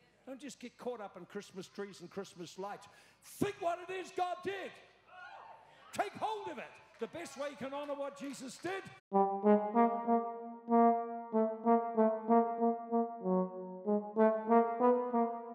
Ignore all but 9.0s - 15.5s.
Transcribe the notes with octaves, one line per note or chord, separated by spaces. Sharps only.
G3
G#3
A#3
A#3
A#3
A3
A#3
A3
A#3
A#3
A#3
F#3
G#3
A3
A#3
B3
A#3